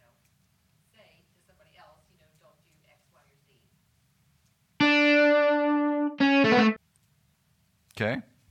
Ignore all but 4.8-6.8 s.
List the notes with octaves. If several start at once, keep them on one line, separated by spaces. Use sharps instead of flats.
D4
C#4
A3
B3
A3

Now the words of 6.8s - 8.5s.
okay,